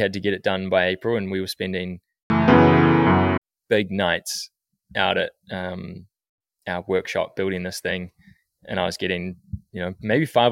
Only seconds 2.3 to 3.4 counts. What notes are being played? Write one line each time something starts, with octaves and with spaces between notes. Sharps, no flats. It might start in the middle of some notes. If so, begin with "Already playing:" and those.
Already playing: F#2 C#3 E3 A3
F#2 C#3 E3 B3
F#2 F#3